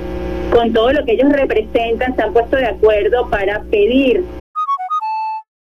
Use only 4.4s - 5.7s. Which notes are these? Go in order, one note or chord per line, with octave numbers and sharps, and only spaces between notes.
D#6
C#6
F#5
D#6
A5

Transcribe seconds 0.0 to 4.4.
con todo lo que ellos representan, se han puesto de acuerdo para pedir,